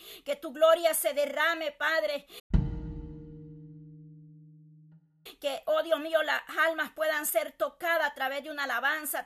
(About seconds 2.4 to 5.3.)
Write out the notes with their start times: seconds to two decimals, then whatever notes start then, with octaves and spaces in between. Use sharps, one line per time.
2.54 D#3 D4